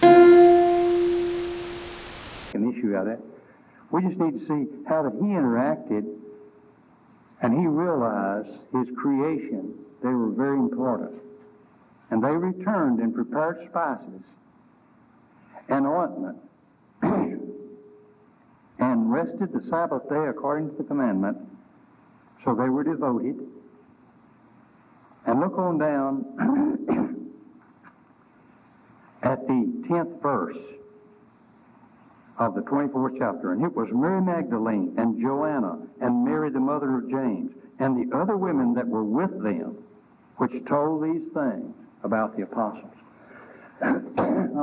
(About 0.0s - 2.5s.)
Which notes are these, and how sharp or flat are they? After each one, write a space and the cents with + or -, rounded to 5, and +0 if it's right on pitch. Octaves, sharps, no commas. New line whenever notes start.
F4 +0